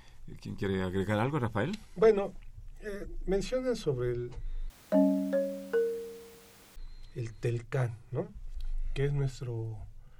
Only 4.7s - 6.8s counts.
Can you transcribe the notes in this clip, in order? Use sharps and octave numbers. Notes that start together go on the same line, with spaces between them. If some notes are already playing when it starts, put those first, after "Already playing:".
G3 C#4 D#5
C#5
A#4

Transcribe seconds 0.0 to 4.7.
¿Quién quiere agregar algo, Rafael? Bueno, eh, mencionan sobre el,